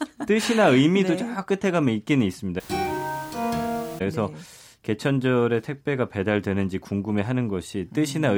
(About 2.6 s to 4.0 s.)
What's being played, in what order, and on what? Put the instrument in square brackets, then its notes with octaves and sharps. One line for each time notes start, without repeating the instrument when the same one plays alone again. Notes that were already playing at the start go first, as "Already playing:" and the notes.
[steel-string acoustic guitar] F#4 D#5 G5
[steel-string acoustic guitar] C#3 [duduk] D#4
[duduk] A#3 [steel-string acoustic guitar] B4
[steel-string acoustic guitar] E3